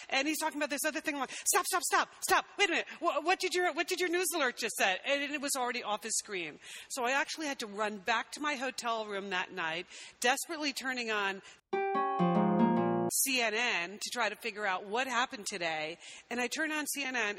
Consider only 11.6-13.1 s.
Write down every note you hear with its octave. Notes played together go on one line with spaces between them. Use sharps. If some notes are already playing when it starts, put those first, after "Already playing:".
G4
C#4
F3
G#2
A#3
A#2